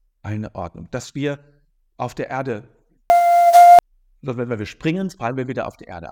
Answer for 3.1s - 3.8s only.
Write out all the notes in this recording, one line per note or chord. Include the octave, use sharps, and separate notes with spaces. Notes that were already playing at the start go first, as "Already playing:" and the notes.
Already playing: F5
F5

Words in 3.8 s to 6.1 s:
wenn wir springen, fallen wir wieder auf die Erde.